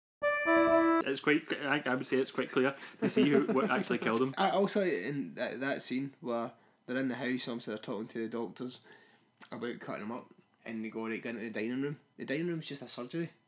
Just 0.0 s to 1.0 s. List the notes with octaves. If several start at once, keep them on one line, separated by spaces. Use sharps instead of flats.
D5
E4
E4